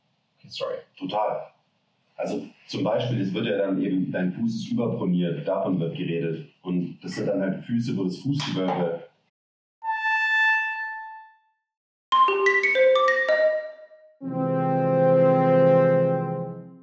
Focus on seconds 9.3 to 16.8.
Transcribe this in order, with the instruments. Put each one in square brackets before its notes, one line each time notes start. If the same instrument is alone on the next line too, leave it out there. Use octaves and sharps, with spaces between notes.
[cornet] A5
[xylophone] C6
G4
B6
C#7
C5
D6
A#6
D#5
[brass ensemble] C3 E3 F3 G#3 C4